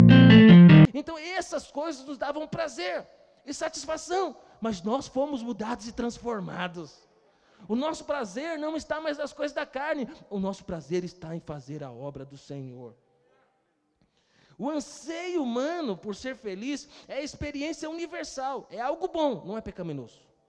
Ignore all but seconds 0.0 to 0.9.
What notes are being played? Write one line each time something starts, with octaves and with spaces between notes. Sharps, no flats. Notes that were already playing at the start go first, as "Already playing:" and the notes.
Already playing: A#2 F3
C4
A3
F3
D#3 G3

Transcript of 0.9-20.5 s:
Então, essas coisas nos davam prazer e satisfação, mas nós fomos mudados e transformados. O nosso prazer não está mais nas coisas da carne, o nosso prazer está em fazer a obra do Senhor. O anseio humano por ser feliz é experiência universal, é algo bom, não é pecaminoso.